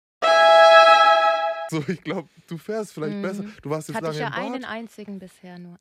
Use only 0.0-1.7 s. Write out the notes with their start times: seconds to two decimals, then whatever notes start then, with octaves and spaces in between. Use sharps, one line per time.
0.23 E5 G#5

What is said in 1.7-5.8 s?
So, ich glaube, du fährst vielleicht Mhm. besser. Du warst jetzt Hatte lange ich ja im Bad. einen einzigen bisher nur.